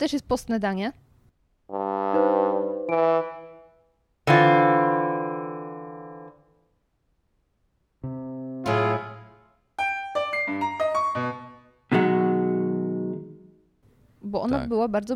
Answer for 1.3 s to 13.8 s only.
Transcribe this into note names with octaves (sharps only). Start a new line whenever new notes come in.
G2
D#4 B4 C5
E3 D7
D3 E3 C4 F4
C3
A2 F#3 E4 F4 G#4
G5
D5
C7
G2
A#5
D#5
C#6
B2
B2 D#3 F#3 G#3 F#4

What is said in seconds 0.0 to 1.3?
też jest postne danie,